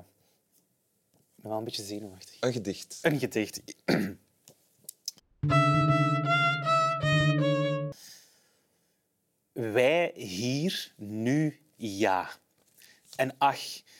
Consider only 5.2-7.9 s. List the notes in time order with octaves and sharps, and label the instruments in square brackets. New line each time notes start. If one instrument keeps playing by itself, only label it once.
[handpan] D3
[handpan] C#3 [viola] E5
[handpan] D#3
D3
[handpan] C#3 [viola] E5
[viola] F5
E5
[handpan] D3 [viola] D#5
[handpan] D#3
D3
[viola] C#5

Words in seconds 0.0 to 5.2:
Ik ben wel een beetje zenuwachtig. Een gedicht. Een gedicht.